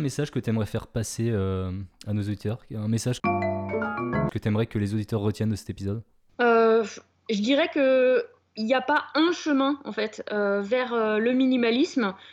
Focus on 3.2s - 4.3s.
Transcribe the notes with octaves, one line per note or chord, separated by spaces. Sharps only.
G2 F4 F5
E5
A3 D5 C#7
G#5 D#6 F6
B2 F4
C#2 D3 E3 G#4 E5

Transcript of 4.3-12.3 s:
que tu aimerais que les auditeurs retiennent de cet épisode? Euh, Je dirais que il n'y a pas un chemin en fait euh, vers le minimalisme.